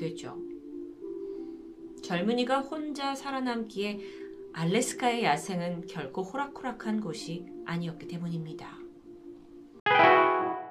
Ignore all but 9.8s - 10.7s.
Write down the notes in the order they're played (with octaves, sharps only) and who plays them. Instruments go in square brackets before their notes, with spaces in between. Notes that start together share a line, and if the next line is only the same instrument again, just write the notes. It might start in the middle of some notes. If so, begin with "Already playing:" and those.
[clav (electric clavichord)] G#4
B4
G5
E4
F#4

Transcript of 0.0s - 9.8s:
되죠. 젊은이가 혼자 살아남기에 알래스카의 야생은 결코 호락호락한 곳이 아니었기 때문입니다.